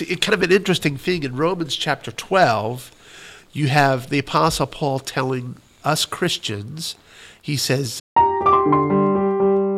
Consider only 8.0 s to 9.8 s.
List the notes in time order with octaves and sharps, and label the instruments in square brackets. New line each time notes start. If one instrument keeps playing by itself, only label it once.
[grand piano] G4 [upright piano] A#5
[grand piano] G4
[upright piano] D6
C6
[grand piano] D3
[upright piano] C6
[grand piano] G3
G4
G3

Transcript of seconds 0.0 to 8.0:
it kind of an interesting thing. In Romans chapter 12, you have the Apostle Paul telling us Christians, he says,